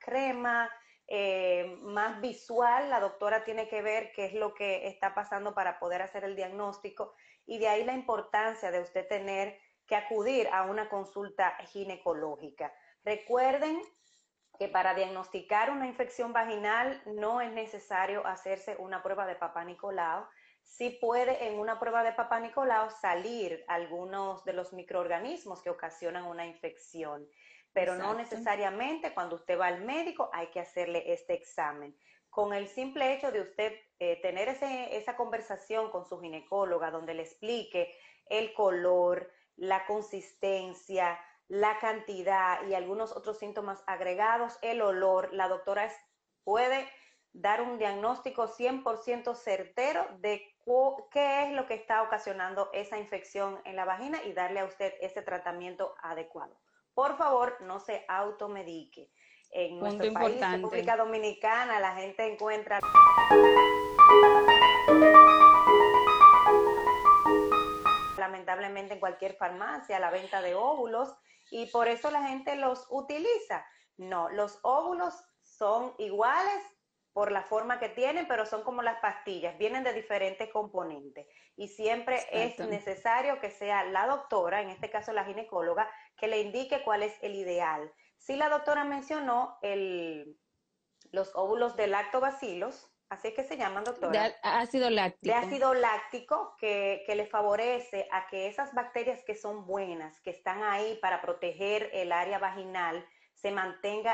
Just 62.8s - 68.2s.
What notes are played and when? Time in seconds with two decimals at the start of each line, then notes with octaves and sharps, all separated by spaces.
62.83 D#6
62.95 D6
63.07 B5
63.18 A#5
63.31 D#4 G#4 B4 G#5
63.44 A#5
63.56 B5
63.99 D6
64.09 D4 G#4 B4 B5
64.23 G#5
64.35 G#5
64.48 A#5
64.62 B5
64.75 A#5
64.88 D#4 A#4 D5
65.02 D#5
65.14 D6
65.27 D#6
65.40 D6
65.54 B5
65.67 F4 G#4 B4 B5
65.80 A#5
65.94 B5
66.07 D#6
66.21 D6
66.33 B5
66.46 F4 G#4 B4 G#5
66.67 A#5
66.77 A#5
66.87 B5
67.05 D6
67.26 D#4 G#4 B4 A#5
67.52 D#6
67.86 D#6